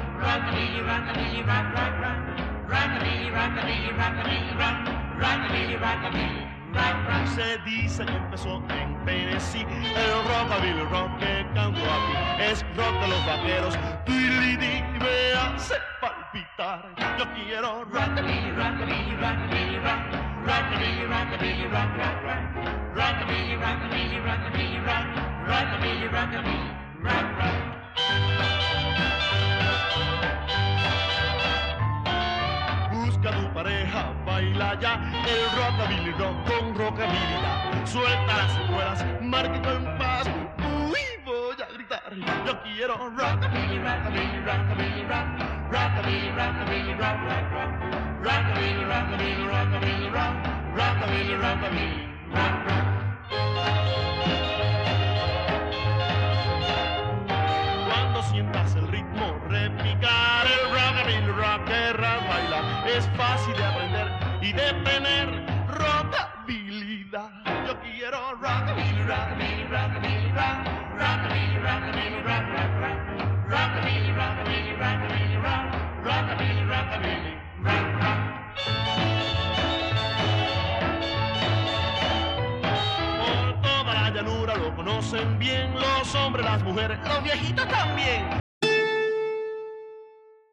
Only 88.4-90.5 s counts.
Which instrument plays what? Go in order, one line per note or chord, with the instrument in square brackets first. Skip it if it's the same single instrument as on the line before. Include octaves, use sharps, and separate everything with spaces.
[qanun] A4 A5